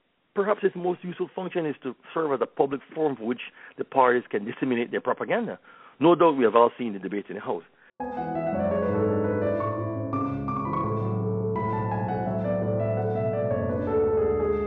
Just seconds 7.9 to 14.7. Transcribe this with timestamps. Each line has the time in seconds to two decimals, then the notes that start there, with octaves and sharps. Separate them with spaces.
8.00 B3 G#5
8.17 E3 F#5
8.35 E3 E5
8.47 F#5
8.53 F#2 C#5
8.59 D5
8.71 G#3 C#5
8.82 B4
8.88 G#2
8.94 A4
9.06 D4 A4
9.24 D4 B4
9.42 E4 D5
9.60 A2 C#6
9.78 E4
9.95 C#4
10.13 C#3 D6
10.31 C#2
10.48 C#3 D6
10.56 C#6
10.65 E3 B5
10.73 C#6
10.84 A2
11.01 F#3
11.20 A3
11.37 A3
11.55 A2 B5
11.72 B1 A5
11.91 B1 G#5
12.08 A2 F#5
12.26 F#3 E5
12.44 B3 D5
12.62 A2 D5
12.79 F#3 E5
12.97 A3 F#5
13.15 B2 E5
13.33 B2 D5
13.51 F#1 C#5
13.69 D4 B4
13.87 D2 A4
14.04 D4 A4
14.17 G#4
14.22 D2 A4
14.40 G#3 G#4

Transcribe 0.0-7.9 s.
Perhaps its most useful function is to serve as a public forum for which the parties can disseminate their propaganda. No doubt we have all seen the debates in the House.